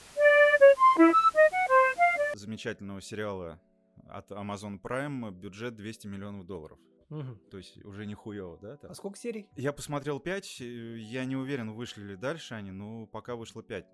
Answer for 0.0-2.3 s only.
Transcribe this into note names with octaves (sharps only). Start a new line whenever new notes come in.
D5
C#5
C6
E4
E6
D#5
F#5
C5
F5
D5